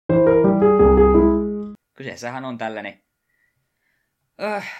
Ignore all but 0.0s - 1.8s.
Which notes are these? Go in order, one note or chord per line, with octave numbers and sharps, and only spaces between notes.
E3 C5
A#4
G3 G4
G#4
C2 G#4
G#4
G#3 E4